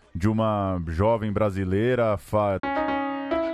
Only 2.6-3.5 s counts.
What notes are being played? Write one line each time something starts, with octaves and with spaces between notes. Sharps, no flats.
C#4
D#4
C#4
E4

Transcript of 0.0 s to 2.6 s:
de uma jovem brasileira